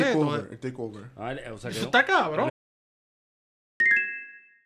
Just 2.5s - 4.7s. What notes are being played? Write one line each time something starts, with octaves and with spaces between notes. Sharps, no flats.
A#6
C7
G#6
E7